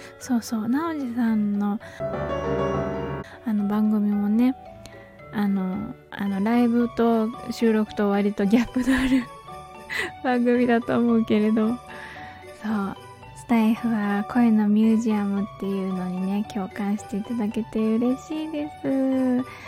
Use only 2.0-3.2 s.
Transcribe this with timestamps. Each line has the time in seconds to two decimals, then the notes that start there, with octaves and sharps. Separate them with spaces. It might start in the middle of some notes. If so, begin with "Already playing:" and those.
Already playing: D2 C#3 G3 E5
2.13 D2 D5
2.29 C#5
2.43 C#3 G3 A#4
2.59 C#5
2.74 D2 E5
2.94 A#4
3.04 C#3 G3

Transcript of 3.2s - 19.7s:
あの番組もね、あの、あのライブと収録と割とギャップのある番組だと思うけれど、そう、スタイフは声のミュージアムっていうのにね、共感していただけて嬉しいです。